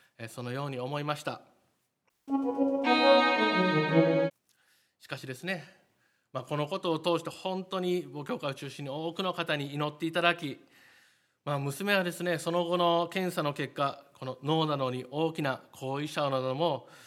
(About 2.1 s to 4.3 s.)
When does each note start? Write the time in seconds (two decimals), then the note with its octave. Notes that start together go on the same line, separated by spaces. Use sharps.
2.30 C#4
2.45 B3
2.57 C#4
2.70 C#4
2.84 B3 D#4
2.99 C#4
3.11 B3
3.37 A3 D#4
3.55 F#3
3.73 D#3
3.91 E3 C#4